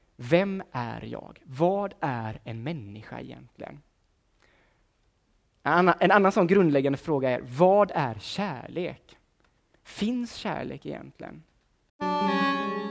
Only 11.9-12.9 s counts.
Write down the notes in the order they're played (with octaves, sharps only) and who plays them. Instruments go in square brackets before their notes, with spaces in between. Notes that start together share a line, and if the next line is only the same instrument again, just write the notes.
[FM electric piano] F#3 [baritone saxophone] D4
[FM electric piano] G3
[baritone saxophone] C#4
[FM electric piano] G3
G#3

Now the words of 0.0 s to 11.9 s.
vem är jag? Vad är en människa egentligen? En annan, sån grundläggande fråga är Vad är kärlek? Finns kärlek egentligen?